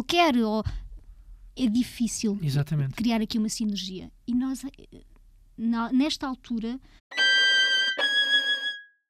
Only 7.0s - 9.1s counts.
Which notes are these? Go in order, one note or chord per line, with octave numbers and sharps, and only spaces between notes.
G6 B6
G#6